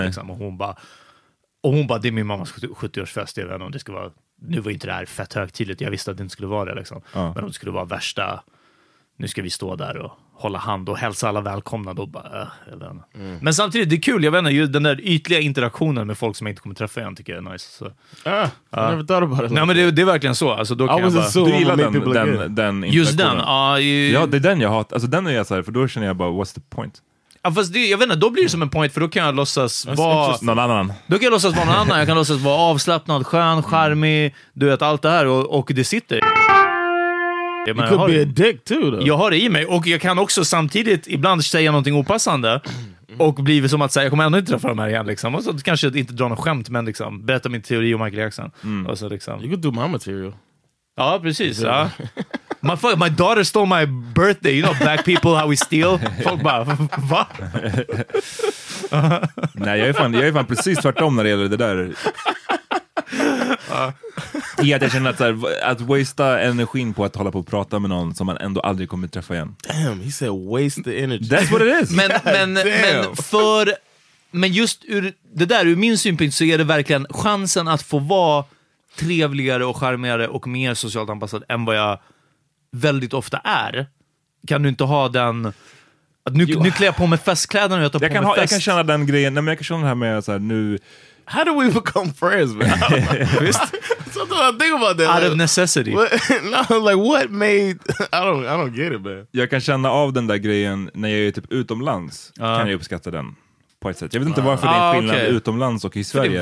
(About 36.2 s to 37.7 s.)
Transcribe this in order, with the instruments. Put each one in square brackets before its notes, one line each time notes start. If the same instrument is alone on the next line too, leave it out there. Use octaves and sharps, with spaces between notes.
[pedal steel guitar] A4
A4
G4
F4